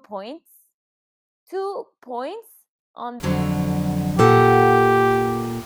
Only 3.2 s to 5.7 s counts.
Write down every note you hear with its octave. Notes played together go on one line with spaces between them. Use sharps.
F2 D3 F#3
A#2 G4 A4 F#5